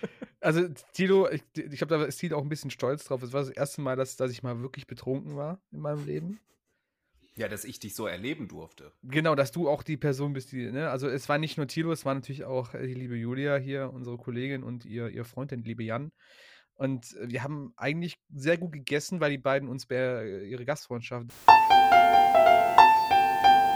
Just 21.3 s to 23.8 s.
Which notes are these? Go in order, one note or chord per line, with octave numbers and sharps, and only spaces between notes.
A5
G5
F5
G5
E5
F5
A5
G5
G5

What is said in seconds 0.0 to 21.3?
also Tilo, ich, ich glaube, da ist Tilo auch ein bisschen stolz drauf. Es war das erste Mal, dass, dass ich mal wirklich betrunken war in meinem Leben. Ja, dass ich dich so erleben durfte. Genau, dass du auch die Person bist, die, ne? Also es war nicht nur Tilo, es war natürlich auch die liebe Julia hier, unsere Kollegin und ihr, ihr Freund, die liebe Jan. Und äh, wir haben eigentlich sehr gut gegessen, weil die beiden uns äh, ihre Gastfreundschaft